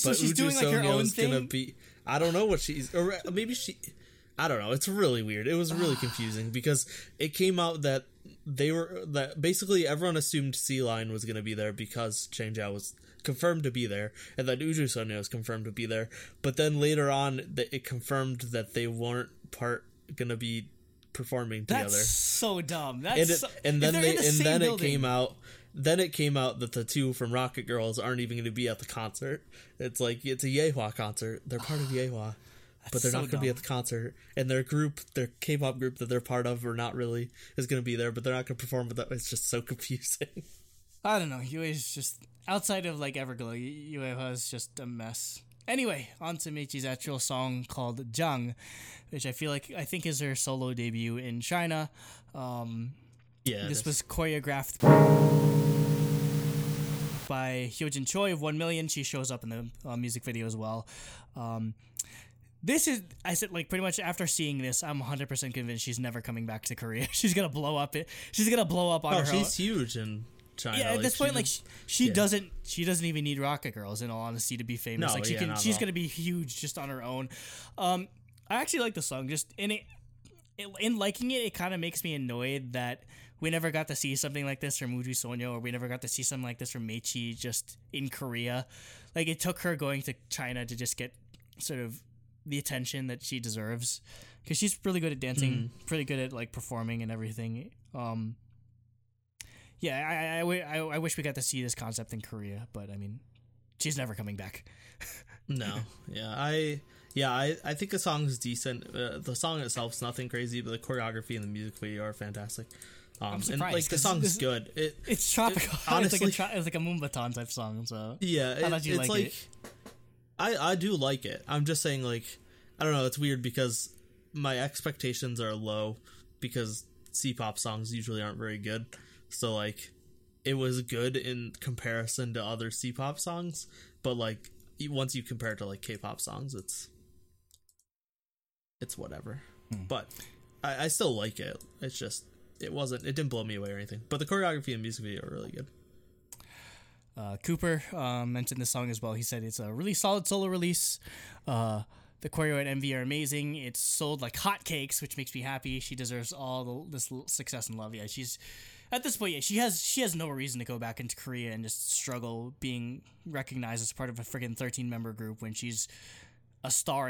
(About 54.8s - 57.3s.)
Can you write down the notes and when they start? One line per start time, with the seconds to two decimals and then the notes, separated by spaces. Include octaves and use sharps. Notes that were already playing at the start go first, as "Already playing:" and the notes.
54.82 A#2 D3 D#3 G#3 C#4 A#4